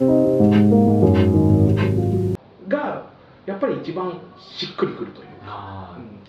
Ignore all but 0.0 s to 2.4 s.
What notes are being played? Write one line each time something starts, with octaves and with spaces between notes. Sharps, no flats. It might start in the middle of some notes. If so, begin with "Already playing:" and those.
Already playing: C3 C4
D#4
C3
G#2
G#2
A#3
G#2
F#2
F#3
D#3
G#1
C3
F#3
F4
F#3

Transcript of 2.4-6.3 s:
がやっぱり一番しっくりくるというか、あうん。